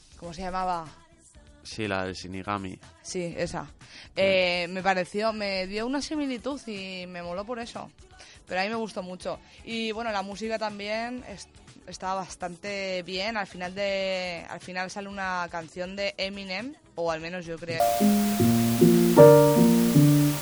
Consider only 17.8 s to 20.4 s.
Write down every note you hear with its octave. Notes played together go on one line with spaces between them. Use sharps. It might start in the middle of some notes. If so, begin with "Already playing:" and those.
Already playing: D5 F5
G#3
A#2
F3 A#3
D3 A#4 D5
F3 A#3
D3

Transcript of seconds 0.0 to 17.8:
¿Cómo se llamaba? sí, la del Shinigami. Sí, esa. Eh, me pareció, me dio una similitud y me moló por eso. Pero a mí me gustó mucho. Y bueno, la música también es- estaba bastante bien. Al final de, al final sale una canción de Eminem, o al menos yo creo.